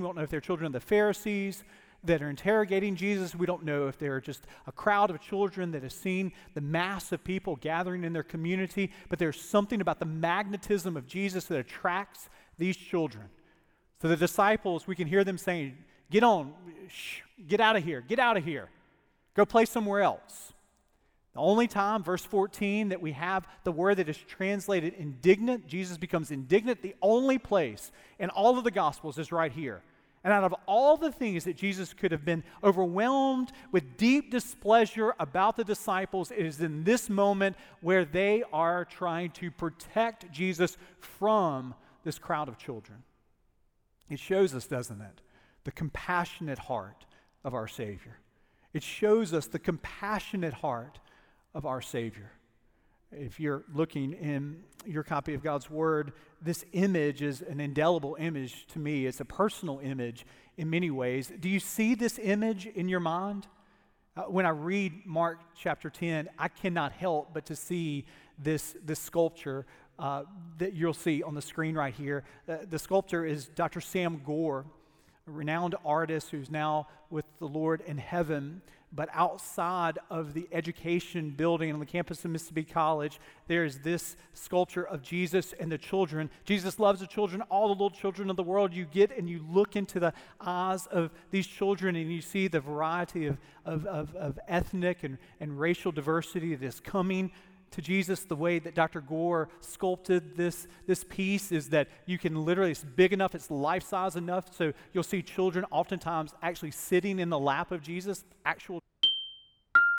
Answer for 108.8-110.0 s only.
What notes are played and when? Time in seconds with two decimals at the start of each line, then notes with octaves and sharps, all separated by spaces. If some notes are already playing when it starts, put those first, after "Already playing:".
109.03 G7
109.75 F6